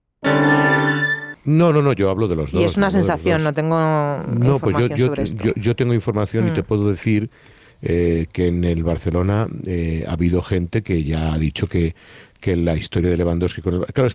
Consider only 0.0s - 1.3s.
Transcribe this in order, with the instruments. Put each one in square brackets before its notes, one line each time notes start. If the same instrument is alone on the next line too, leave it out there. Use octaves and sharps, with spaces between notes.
[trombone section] C2 G3 D4 [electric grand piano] D3 C#4 [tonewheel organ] A6